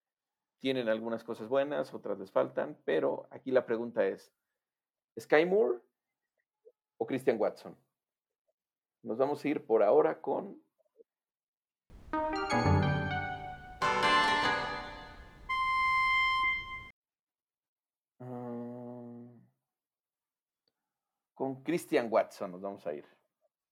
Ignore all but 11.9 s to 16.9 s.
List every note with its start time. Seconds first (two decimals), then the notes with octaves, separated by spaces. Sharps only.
12.13 D#4
12.33 G4 F6
12.50 A#2 B3 D4 G#4 G#5 C#7
12.65 F#2 D3 G3 D4
12.83 G5
13.11 F#5
13.82 B2 G3 A4 C6
14.03 A#3 D4 C5 E5 C6
14.23 A#4 A5
14.42 C3 B3 G#4
15.49 C6